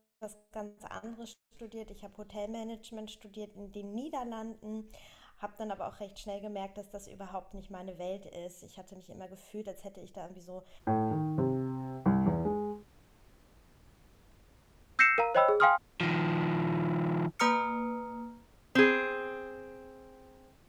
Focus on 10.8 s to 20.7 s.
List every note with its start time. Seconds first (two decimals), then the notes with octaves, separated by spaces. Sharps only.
10.87 A2
11.11 D#3
11.38 C3
12.06 C2
12.26 E2
12.45 G#3
14.99 E6 G6 A#6 C7 C#7 E7
15.18 A#4 F5 A#5
15.35 C5 C#5 D#5 G5 B5 E6
15.49 G#4
15.60 F5 G5 G#5 C6 D#6 F6
16.01 D#3 F3
17.39 A#3 B4 A#5 D#6 F6 C#7
18.75 C4 G#4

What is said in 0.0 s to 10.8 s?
was ganz anderes studiert. Ich habe Hotelmanagement studiert in den Niederlanden, habe dann aber auch recht schnell gemerkt, dass das überhaupt nicht meine Welt ist. Ich hatte mich immer gefühlt, als hätte ich da irgendwie so